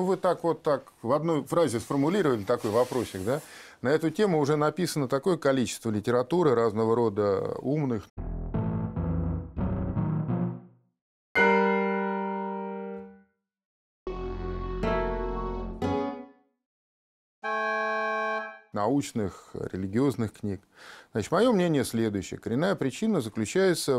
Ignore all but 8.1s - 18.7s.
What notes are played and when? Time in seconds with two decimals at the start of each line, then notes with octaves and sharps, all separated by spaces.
8.18 E1
8.54 G1 A2 E3 A3
8.96 B1 F2 E3
9.56 D#1 C2 G2 F#3
9.96 A2 D#3 F#3
10.28 B2 F3 F#3
11.35 G3 A#4 F#6 C7
14.07 F1 F#4
14.83 A3 A#3 E4
15.82 B3 C#4 G#4
17.44 A3 G5 G#5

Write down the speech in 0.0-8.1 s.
вы так вот так в одной фразе сформулировали такой вопросик, да? На эту тему уже написано такое количество литературы разного рода умных,